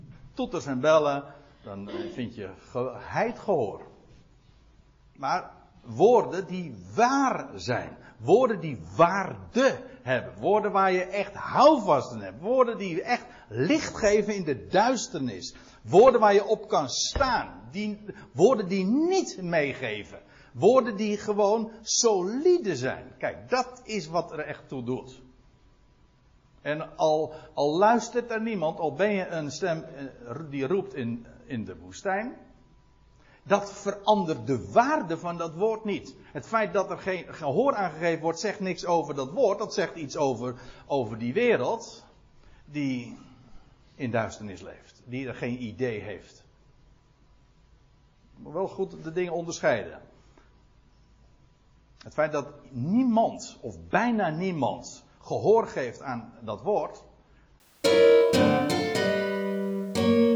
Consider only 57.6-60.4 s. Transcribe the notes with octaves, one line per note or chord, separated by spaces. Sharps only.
E4 F4 A#4 C#5 D#5
B2 D3 A3 B3 C4
F4 A4 F5
G3 B4 D#5
A#3 C#5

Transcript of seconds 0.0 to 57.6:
Toeters en bellen. Dan vind je geheid gehoor. Maar woorden die waar zijn. Woorden die waarde hebben. Woorden waar je echt houvast in hebt. Woorden die echt licht geven in de duisternis. Woorden waar je op kan staan. Die, woorden die niet meegeven. Woorden die gewoon solide zijn. Kijk, dat is wat er echt toe doet. En al, al luistert er niemand, al ben je een stem eh, die roept in, in de woestijn. Dat verandert de waarde van dat woord niet. Het feit dat er geen gehoor aangegeven wordt, zegt niks over dat woord. Dat zegt iets over, over die wereld die in duisternis leeft. Die er geen idee heeft. Maar wel goed de dingen onderscheiden. Het feit dat niemand, of bijna niemand, gehoor geeft aan dat woord.